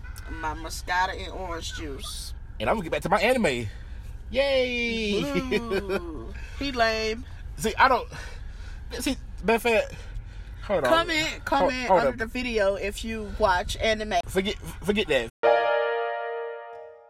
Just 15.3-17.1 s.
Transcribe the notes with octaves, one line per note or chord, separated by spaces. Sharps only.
A#4 D5 D#5 F5 G#5